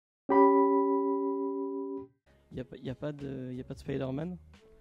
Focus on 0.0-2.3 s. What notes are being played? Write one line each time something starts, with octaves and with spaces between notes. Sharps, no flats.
C#4 G4 B5